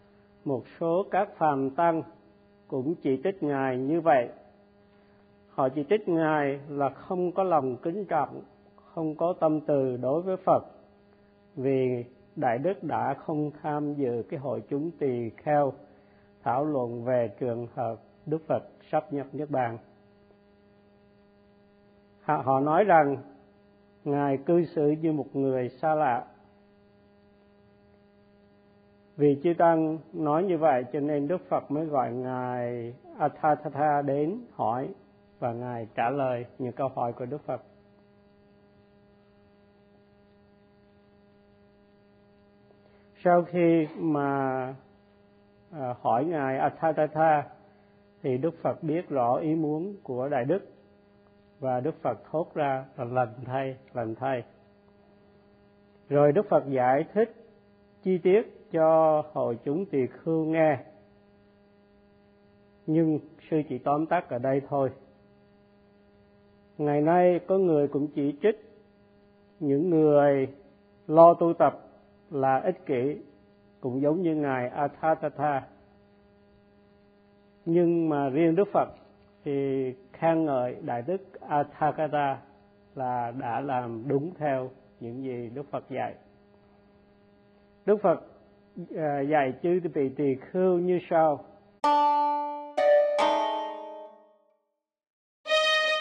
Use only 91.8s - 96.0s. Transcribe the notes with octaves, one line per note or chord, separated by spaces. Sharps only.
D4
D5 D#5 F#5
G#3 A3 D#4
D#5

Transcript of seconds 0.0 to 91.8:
một số các phàm tăng cũng chỉ trích ngài như vậy. Họ chỉ trích ngài là không có lòng kính trọng không có tâm từ đối với phật, vì đại đức đã không tham dự cái hội chúng tỳ kheo thảo luận về trường hợp Đức Phật sắp nhập Niết Bàn. Họ nói rằng, Ngài cư xử như một người xa lạ. Vì chư Tăng nói như vậy cho nên Đức Phật mới gọi Ngài Athathatha đến hỏi và Ngài trả lời những câu hỏi của Đức Phật. Sau khi mà à, hỏi ngài Athathatha thì Đức Phật biết rõ ý muốn của Đại Đức và Đức Phật thốt ra là lần thay, lần thay. Rồi Đức Phật giải thích chi tiết cho hội chúng tỳ khưu nghe. Nhưng sư chỉ tóm tắt ở đây thôi. Ngày nay có người cũng chỉ trích những người lo tu tập là ích kỷ, cũng giống như ngài Athathatha nhưng mà riêng Đức Phật thì khen ngợi đại đức Athakata là đã làm đúng theo những gì Đức Phật dạy. Đức Phật à, dạy chư vị tỳ khưu như sau: